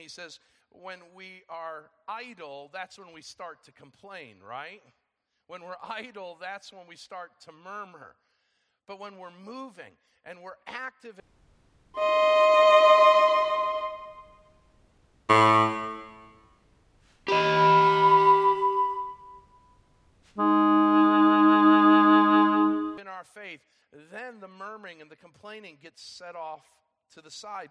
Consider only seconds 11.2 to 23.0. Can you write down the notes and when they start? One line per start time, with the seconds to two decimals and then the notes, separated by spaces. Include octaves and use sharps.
11.99 D#5 C6
15.29 A2
17.28 G4 D#5 B5
20.38 G#3 D#4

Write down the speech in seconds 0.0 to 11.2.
he says, When we are idle, that's when we start to complain, right? When we're idle, that's when we start to murmur. But when we're moving and we're active